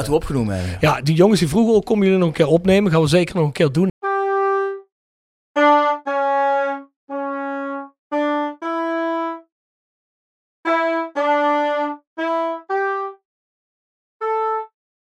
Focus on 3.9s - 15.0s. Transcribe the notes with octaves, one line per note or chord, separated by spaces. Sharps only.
G4
D4
C#4
C#4
D4
E4
E4
D4
E4
G4
A4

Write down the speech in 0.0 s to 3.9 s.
toen we opgenomen hebben. Ja, die jongens die vroegen ook, komen jullie nog een keer opnemen? Gaan we zeker nog een keer doen.